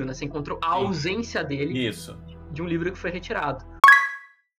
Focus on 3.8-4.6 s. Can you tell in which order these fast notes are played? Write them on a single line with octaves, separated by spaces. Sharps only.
C#6 G#6 B6